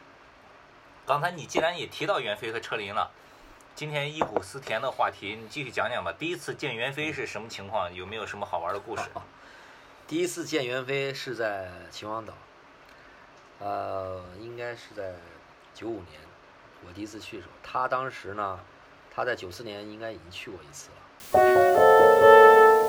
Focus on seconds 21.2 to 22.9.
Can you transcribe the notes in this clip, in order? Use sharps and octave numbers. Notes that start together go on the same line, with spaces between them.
F#4 D#5 F#5
C#5 F5
A4 C5 D#5
A#4 C#5
A4 A#4 C#5